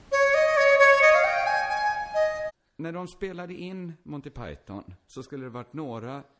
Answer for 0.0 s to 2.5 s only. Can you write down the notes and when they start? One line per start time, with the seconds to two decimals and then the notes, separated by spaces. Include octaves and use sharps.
0.12 C#5
0.34 D#5
0.57 C#5
0.79 C#5
1.02 D#5
1.15 F5
1.24 G5
1.46 G#5
1.69 G#5
2.14 D#5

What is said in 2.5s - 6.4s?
när de spelade in Monty Python så skulle det varit några